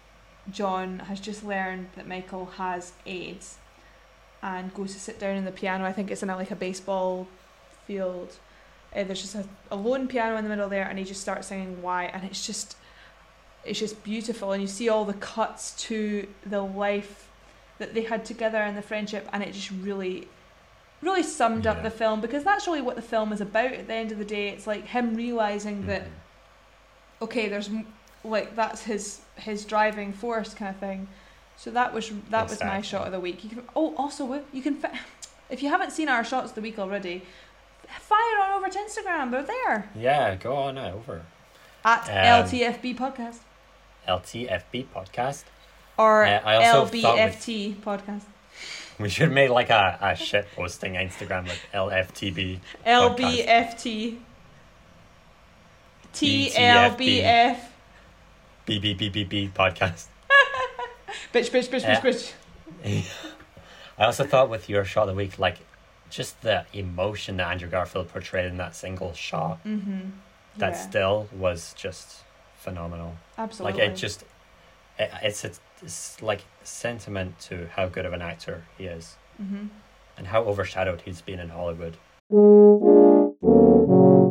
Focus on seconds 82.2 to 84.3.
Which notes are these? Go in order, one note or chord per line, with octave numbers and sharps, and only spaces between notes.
G#3 G#4
G#3 A#3 D4 F4 G#4
D#2 F#3 A#3 B3 C#4 A4
A#2 C#3 F#3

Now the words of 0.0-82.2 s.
John has just learned that Michael has AIDS, and goes to sit down in the piano. I think it's in a, like a baseball field, Uh, there's just a, a lone piano in the middle there, and he just starts singing "Why," and it's just, it's just beautiful, and you see all the cuts to the life that they had together and the friendship, and it just really, really summed up the film because that's really what the film is about. At the end of the day, it's like him realizing that Mhm. okay, there's like that's his his driving force kind of thing. So that was that was my shot of the week. You can, oh, also you can if you haven't seen our shots of the week already, fire on over to Instagram. They're there Yeah, go on over. at Um, LTFB podcast LTFB podcast. or Uh, LBFT podcast. We should make like a, a shit posting Instagram with LFTB. LBFT. TLBF. BBBBB podcast. Bitch, bitch, bitch, bitch, bitch. I also thought with your shot of the week, like just the emotion that Andrew Garfield portrayed in that single shot, Mm-hmm. that yeah, still was just phenomenal. absolutely. Like it just, it's, it's it's like sentiment to how good of an actor he is Mm-hmm. and how overshadowed he's been in Hollywood,